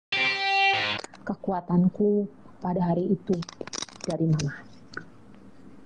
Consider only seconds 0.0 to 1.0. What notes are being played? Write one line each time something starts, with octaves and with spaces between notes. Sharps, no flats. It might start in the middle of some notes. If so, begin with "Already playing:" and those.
C4 G4
G4
G#2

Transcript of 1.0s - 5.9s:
kekuatanku pada hari itu dari mama.